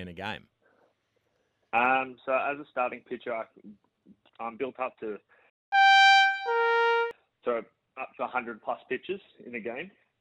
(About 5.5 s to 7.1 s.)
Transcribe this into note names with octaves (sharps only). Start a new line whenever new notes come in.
G5
A#4